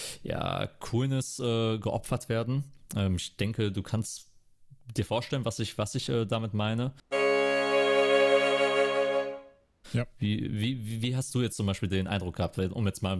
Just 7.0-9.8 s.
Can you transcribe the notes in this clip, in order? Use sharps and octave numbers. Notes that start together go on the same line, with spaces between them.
C#3 G#3 C#5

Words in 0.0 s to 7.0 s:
ja, Coolness äh, geopfert werden. Ähm, ich denke, du kannst dir vorstellen, was ich, was ich äh, damit meine?